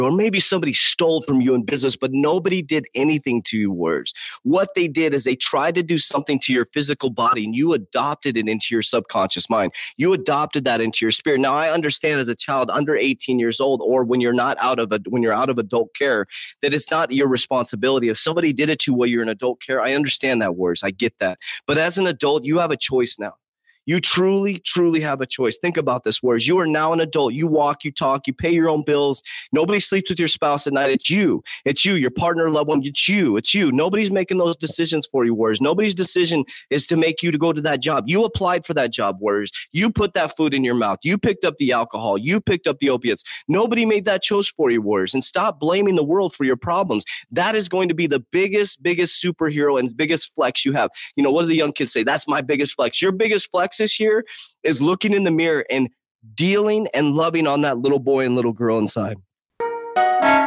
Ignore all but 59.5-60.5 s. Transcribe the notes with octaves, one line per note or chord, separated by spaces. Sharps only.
A#4
F#4 D#5 F#5
C#4 D#4 E5 F5 A5 C#6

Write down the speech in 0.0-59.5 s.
or maybe somebody stole from you in business but nobody did anything to you words what they did is they tried to do something to your physical body and you adopted it into your subconscious mind. You adopted that into your spirit. Now i understand as a child under 18 years old or when you're not out of a when you're out of adult care that it's not your responsibility. If somebody did it to you while you're in adult care i understand that words i get that. But as an adult you have a choice now you truly, truly have a choice. Think about this. Whereas you are now an adult, you walk, you talk, you pay your own bills. Nobody sleeps with your spouse at night. It's you. It's you, your partner, loved one. It's you. It's you. Nobody's making those decisions for you. Whereas nobody's decision is to make you to go to that job. You applied for that job. Whereas you put that food in your mouth. You picked up the alcohol. You picked up the opiates. Nobody made that choice for you. Warriors, and stop blaming the world for your problems. That is going to be the biggest, biggest superhero and biggest flex you have. You know what do the young kids say? That's my biggest flex. Your biggest flex this year is looking in the mirror and dealing and loving on that little boy and little girl inside.